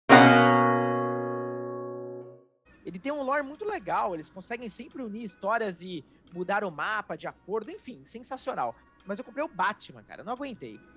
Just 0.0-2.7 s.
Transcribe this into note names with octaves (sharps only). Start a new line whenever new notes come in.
B2 A#3 C#4 F4 F#5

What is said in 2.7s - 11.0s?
ele tem um lore muito legal. Eles conseguem sempre unir histórias e mudar o mapa de acordo, enfim, sensacional. Mas eu comprei o Batman, cara, não aguentei.